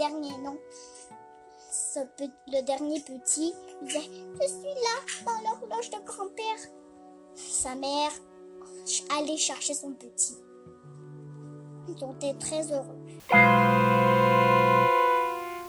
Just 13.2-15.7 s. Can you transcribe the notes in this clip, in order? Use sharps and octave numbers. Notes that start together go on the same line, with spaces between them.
B1 G#3 F4 F#4 B4 C5 F5